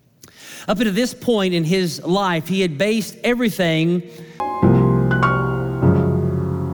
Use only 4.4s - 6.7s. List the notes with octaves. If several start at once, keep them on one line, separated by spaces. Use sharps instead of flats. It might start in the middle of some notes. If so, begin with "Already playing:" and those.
Already playing: G#5 C6
C2 C3 F3 A#3
F#6
C#6 F6
F#2 C#3 F3 G#3